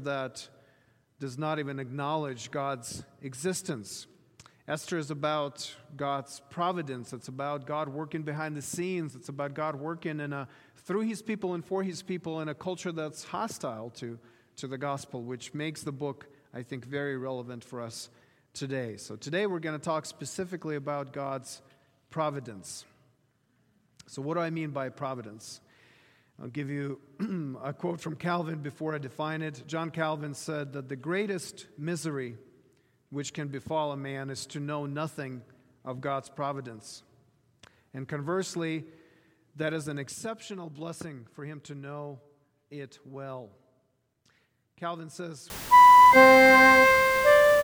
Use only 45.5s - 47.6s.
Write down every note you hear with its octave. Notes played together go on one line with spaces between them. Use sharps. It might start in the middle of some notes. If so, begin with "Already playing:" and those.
B5
C4 C5
D5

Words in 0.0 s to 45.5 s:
that does not even acknowledge God's existence. Esther is about God's providence. It's about God working behind the scenes. It's about God working in a, through his people and for his people in a culture that's hostile to, to the gospel, which makes the book, I think, very relevant for us today. So today we're going to talk specifically about God's providence. So, what do I mean by providence? I'll give you a quote from Calvin before I define it. John Calvin said that the greatest misery which can befall a man is to know nothing of God's providence. And conversely, that is an exceptional blessing for him to know it well. Calvin says